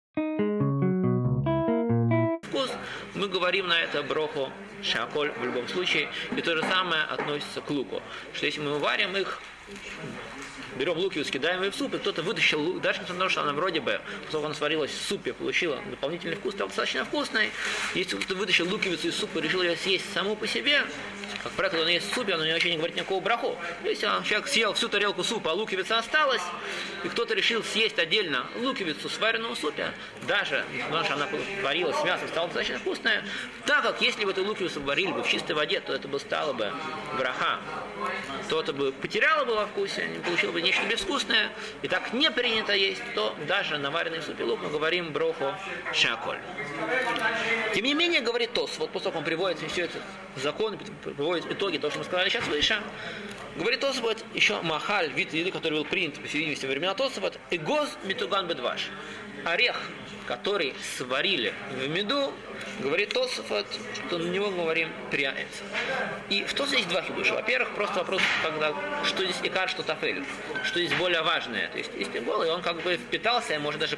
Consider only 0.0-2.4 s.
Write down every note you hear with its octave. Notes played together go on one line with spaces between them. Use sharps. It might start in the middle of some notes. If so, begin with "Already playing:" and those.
D#4
G#3
C#3
F#3
B2
C#2
E4
A#3
A#2
E4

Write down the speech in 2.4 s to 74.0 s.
вкус, мы говорим на это броху шаколь в любом случае, и то же самое относится к луку, что если мы варим их берем лук и скидаем ее в суп, и кто-то вытащил лук, даже несмотря на то, что она вроде бы, поскольку она сварилась в супе, получила дополнительный вкус, стал достаточно вкусной. Если кто-то вытащил луковицу из супа и решил ее съесть саму по себе, как правило, он есть в супе, он вообще не говорит никакого браху. Если человек съел всю тарелку супа, а луковица осталась, и кто-то решил съесть отдельно луковицу, сваренную в супе, даже, потому что она варилась с мясом, стала достаточно вкусная, так как если бы эту луковицу варили бы в чистой воде, то это бы стало бы браха, то это бы потеряло бы во вкусе, не получило бы нечто безвкусное, и так не принято есть, то даже на вареный суп и лук мы говорим броху шаколь. Тем не менее, говорит Тос, вот после того, как он приводит все это закон, приводит итоги того, что мы сказали сейчас выше, говорит Тосфот, еще махаль, вид еды, который был принят по всей во времена Тосфот, эгоз митуган бедваш. Орех, который сварили в меду, говорит Тосфот, что на него говорим прянец. И в Тосфот есть два хидуша. Во-первых, просто вопрос, когда, что здесь икар, что тафель, что здесь более важное. То есть, если голый, он как бы впитался, может даже